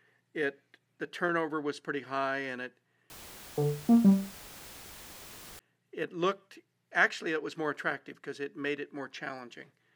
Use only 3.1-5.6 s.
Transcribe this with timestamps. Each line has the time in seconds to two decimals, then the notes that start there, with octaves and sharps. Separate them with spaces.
3.58 D3
3.89 A#3
4.04 G3